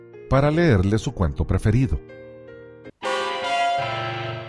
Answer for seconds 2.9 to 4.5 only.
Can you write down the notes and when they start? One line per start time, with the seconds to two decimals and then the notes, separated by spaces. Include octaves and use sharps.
3.04 E4 F4 G4 G#4 C5 B5 C#6
3.43 C#4 F5
3.78 C#2 A#2 C#5 E5 G5 B5